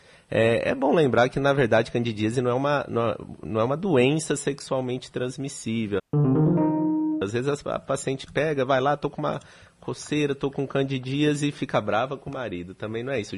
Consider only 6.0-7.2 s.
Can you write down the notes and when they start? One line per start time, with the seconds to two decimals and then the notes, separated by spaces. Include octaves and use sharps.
6.13 D3
6.24 C3
6.35 D#3
6.46 F3
6.57 D#4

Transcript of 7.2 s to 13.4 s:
Às vezes a, a paciente pega, vai lá, tô com uma coceira, tô com candidíase e fica brava com o marido. Também não é isso.